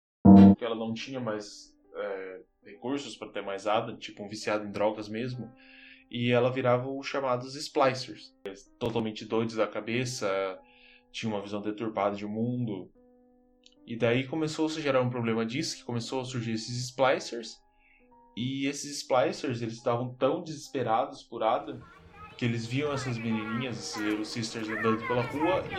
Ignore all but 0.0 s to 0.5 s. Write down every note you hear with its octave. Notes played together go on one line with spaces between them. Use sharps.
G2 G3 A#3 D#4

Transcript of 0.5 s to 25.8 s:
que ela não tinha mais é, recursos para ter mais ADA, tipo um viciado em drogas mesmo, e ela virava os chamados splicers, totalmente doidos da cabeça, tinha uma visão deturpada de mundo. E daí começou a se gerar um problema disso, que começou a surgir esses splicers. E esses splicers, eles estavam tão desesperados por Ada, que eles viam essas menininhas, Little Sisters andando pela rua, e